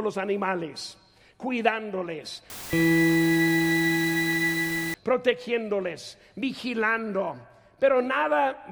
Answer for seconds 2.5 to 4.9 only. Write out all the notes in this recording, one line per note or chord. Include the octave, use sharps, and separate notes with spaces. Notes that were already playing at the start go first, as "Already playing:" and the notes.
E3 G#5 B6